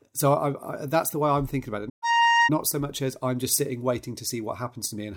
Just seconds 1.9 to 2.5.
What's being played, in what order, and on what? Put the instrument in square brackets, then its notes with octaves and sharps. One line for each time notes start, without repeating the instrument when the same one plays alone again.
[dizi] A#5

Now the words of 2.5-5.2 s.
Not so much as i'm just sitting waiting to see what happens to me and